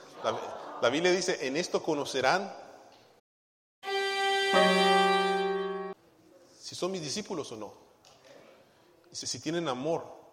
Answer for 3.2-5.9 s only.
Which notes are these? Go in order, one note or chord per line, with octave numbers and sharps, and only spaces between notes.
G4 G5
F#3 C#5 D#5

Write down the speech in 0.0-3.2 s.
La, la Biblia dice, en esto conocerán